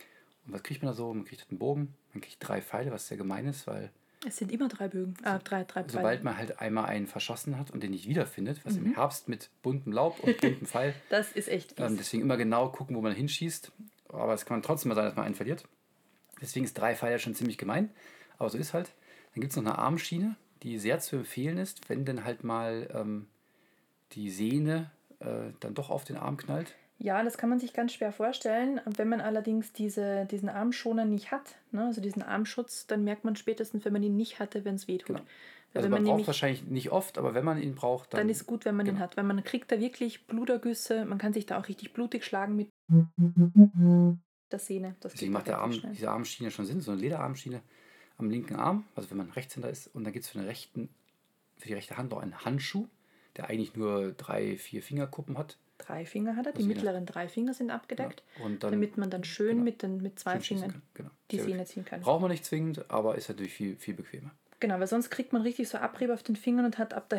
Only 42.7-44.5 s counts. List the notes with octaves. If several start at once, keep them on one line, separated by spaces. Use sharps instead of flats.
E3
F3
F3
G#3
F3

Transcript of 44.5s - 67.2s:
der Sehne. Das Deswegen macht der Arm, schnell. diese Armschiene schon Sinn, so eine Lederarmschiene am linken Arm, also wenn man Rechtshänder ist. Und dann gibt es für, den rechten, für die rechte Hand noch einen Handschuh, der eigentlich nur drei, vier Fingerkuppen hat. Drei Finger hat er, die mittleren drei Finger sind abgedeckt, Ja, und dann- damit man dann schön genau. mit, den, mit zwei Schön Fingern. Genau. die Sehr Sehne ziehen kann. Braucht man nicht zwingend, aber ist natürlich viel, viel bequemer. Genau, weil sonst kriegt man richtig so Abrieb auf den Fingern und hat ab der